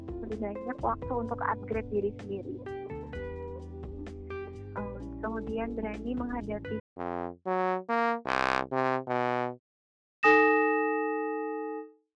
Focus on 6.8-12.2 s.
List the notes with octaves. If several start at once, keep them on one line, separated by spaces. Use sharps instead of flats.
F2
F#3
A#3
C2
C3
B2
D#4 A4 G#5 D#6 A#6 E7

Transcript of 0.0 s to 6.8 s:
lebih banyak waktu untuk upgrade diri sendiri. Kemudian berani menghadapi